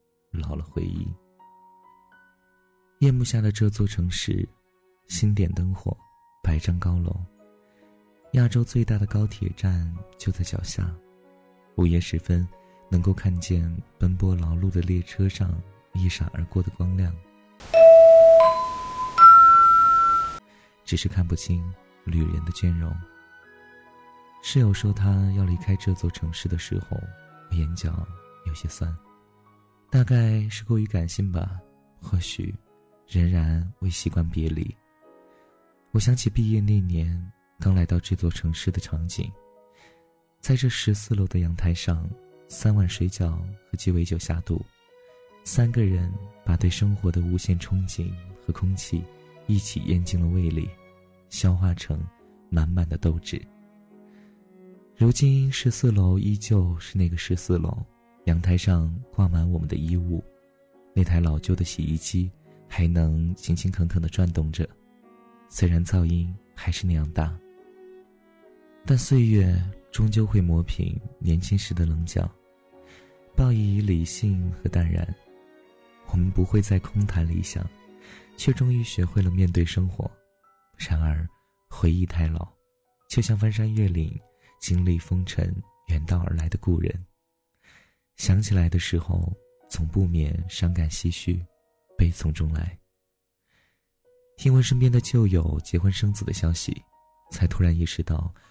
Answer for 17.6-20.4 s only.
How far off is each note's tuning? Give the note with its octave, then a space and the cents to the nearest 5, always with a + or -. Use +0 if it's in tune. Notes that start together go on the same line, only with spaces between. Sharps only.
E5 -5
B5 +40
E6 +40